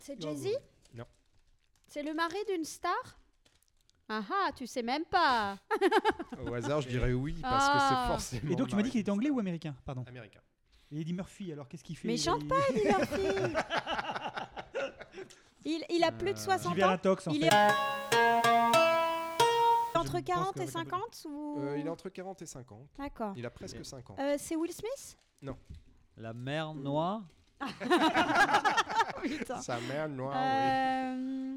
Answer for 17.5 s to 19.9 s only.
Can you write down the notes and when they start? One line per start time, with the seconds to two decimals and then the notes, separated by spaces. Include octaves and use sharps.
17.51 G#3
17.69 C#5
18.12 A#3
18.44 A#3
18.73 E4
19.40 A#4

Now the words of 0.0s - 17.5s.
C'est Non, Jay-Z Non. C'est le mari d'une star? Ah ah, tu sais même pas Au hasard, je dirais oui parce que Ah. c'est forcément. Et donc, tu m'as dit qu'il était anglais ou américain? Pardon. américain. Et Eddie Murphy, alors qu'est-ce qu'il fait? Mais Il- chante pas, Eddie Murphy il, il a plus de 60 J'y vais à ans tox, en Il fait, est